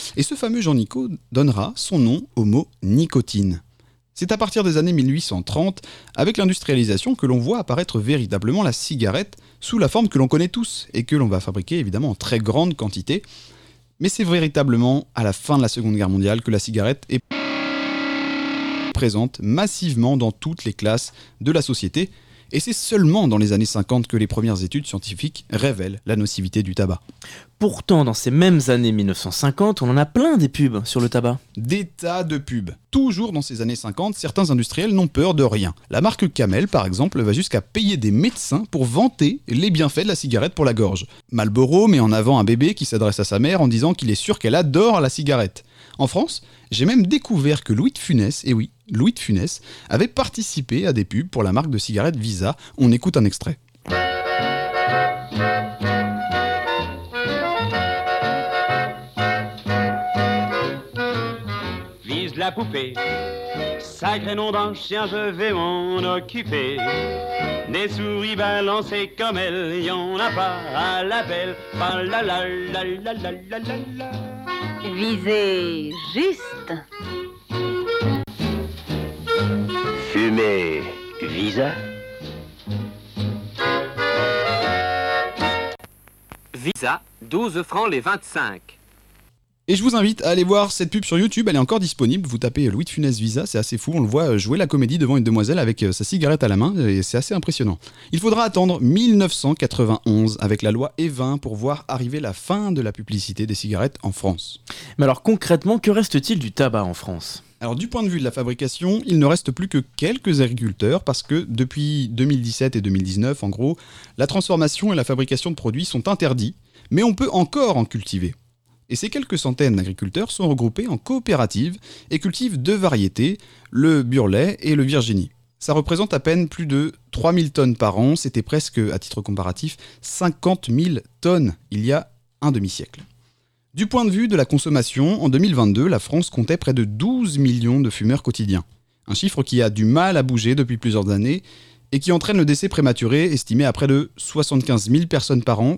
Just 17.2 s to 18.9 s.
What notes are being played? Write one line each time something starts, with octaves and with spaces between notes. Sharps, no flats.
C#4 D#4